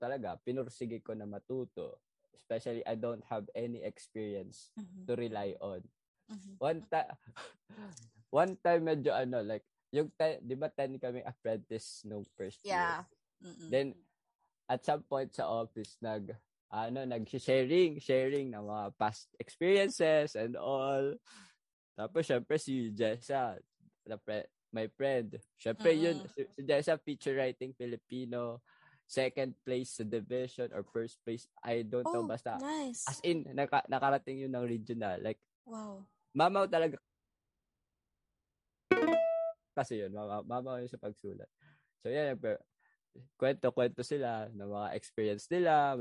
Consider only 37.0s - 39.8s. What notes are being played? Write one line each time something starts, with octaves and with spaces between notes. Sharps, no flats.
F#4
A#4
D#4
E4
E5